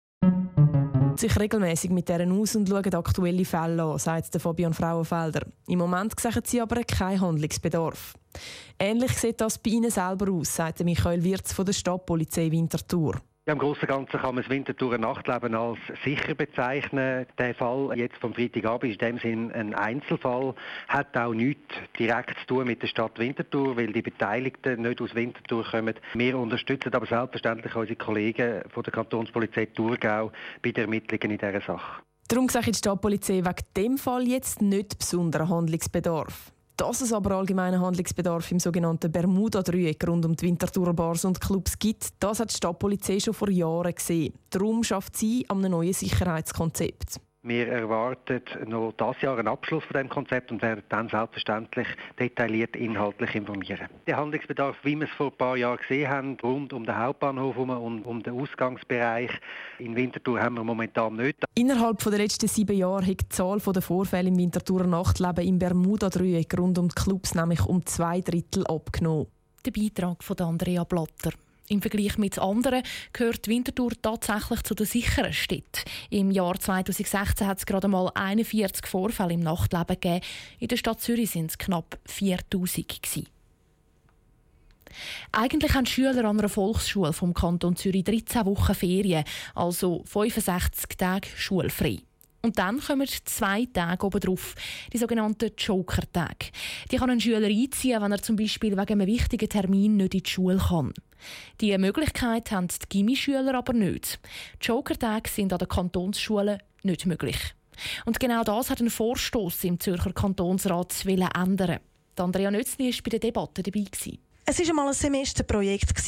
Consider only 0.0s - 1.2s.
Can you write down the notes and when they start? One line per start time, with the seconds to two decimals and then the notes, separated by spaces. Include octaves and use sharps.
0.23 F#3
0.57 D3
0.74 C#3
0.94 C3
1.01 C#3